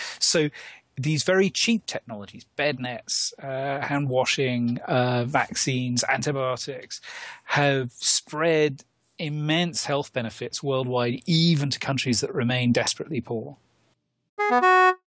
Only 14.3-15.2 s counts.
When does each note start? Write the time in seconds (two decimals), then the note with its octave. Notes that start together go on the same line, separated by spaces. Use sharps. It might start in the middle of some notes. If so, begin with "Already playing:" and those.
14.39 G#4
14.51 B3
14.62 F#4